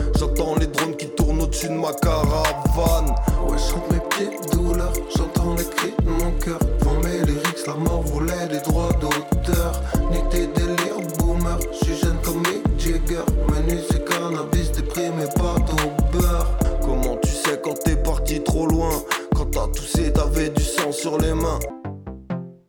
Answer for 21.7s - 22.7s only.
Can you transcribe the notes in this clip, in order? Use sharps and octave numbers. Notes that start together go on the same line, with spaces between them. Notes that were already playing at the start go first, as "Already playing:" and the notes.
Already playing: C4 E4
G2 D3
C2
C3 F3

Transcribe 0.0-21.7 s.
J'entends les drones qui tournent au-dessus de ma caravane. Ouais, douleurs, j'entends les cris de mon cœur. Devant mes lyrics, la mort voulait des droits d'auteur. Ni tes délires, boomer, j'suis jeune comme Mick Jagger. Menu c'est cannabis, déprimé pas au beurre. Comment tu sais quand t'es parti trop loin? Quand t'as toussé, t'avais du sang sur les mains.